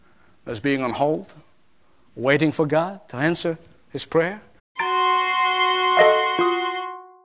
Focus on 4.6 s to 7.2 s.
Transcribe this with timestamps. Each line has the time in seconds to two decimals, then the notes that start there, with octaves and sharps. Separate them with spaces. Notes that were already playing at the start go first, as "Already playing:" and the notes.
4.79 F#4 A#5 C6 A6 D7
5.97 A4 D#5 F5
6.39 F4 D#6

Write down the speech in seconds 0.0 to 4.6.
as being on hold, waiting for God to answer his prayer,